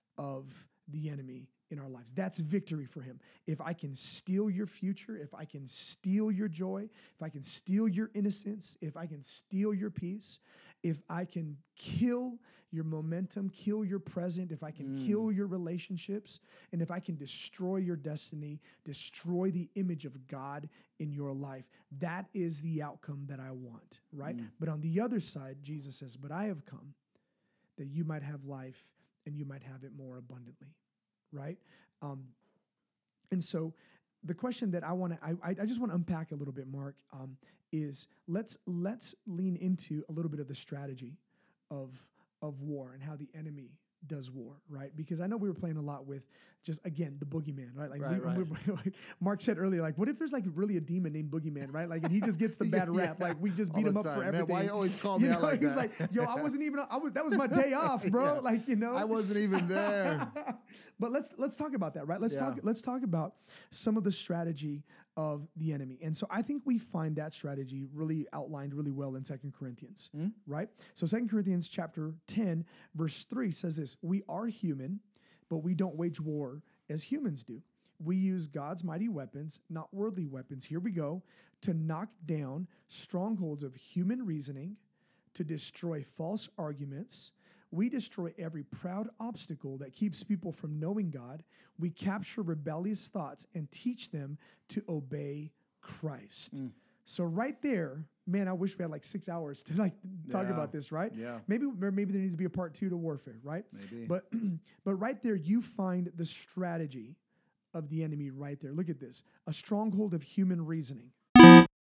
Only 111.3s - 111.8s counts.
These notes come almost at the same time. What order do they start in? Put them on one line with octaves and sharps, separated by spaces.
B3 E4 F3